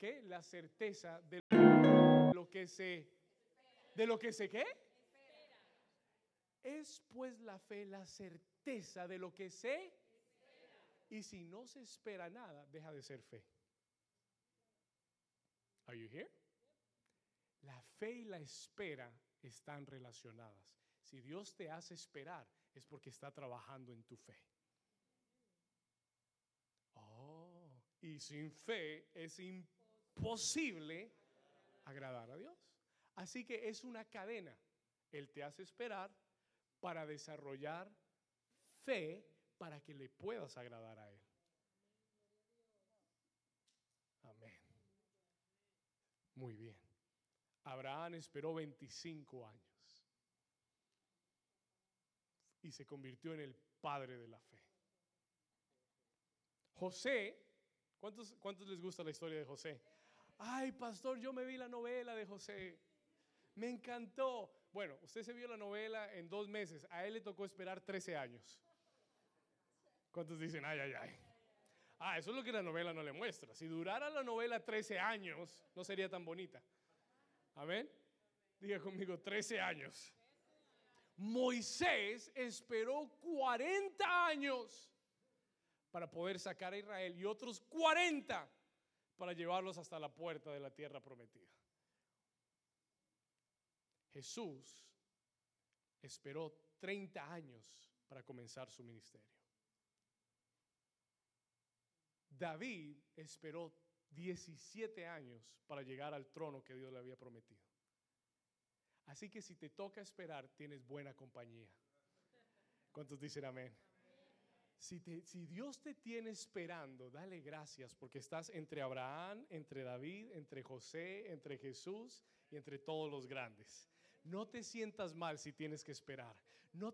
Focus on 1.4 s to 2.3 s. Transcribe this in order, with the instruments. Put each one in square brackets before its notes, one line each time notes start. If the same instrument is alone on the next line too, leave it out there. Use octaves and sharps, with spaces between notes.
[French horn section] D#3 B3 [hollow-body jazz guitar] A3 F4
[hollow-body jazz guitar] C#5